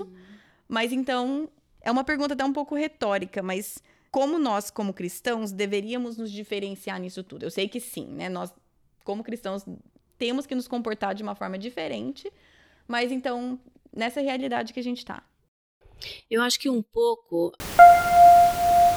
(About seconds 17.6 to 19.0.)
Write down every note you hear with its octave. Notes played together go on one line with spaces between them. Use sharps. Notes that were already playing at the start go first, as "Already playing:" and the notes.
F5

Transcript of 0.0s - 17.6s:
Uhum. Mas então, é uma pergunta até um pouco retórica, mas como nós, como cristãos, deveríamos nos diferenciar nisso tudo? Eu sei que sim, né? Nós, como cristãos, temos que nos comportar de uma forma diferente, mas então, nessa realidade que a gente está. Eu acho que um pouco.